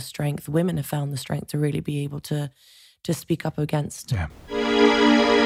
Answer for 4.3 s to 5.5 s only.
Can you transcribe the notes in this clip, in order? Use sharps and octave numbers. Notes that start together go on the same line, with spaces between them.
A#3 D4 G#4 A#4 B5 G#6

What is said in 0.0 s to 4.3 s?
strength, women have found the strength to really be able to to speak up against yeah.